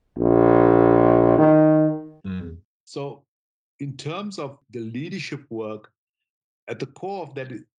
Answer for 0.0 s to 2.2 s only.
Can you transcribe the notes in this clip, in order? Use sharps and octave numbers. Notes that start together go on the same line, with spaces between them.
A#1
D#3